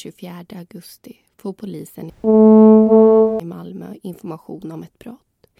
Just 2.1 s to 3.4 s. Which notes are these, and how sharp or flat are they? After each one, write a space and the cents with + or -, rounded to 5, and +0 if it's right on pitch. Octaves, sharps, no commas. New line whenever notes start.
A3 -20
A3 +5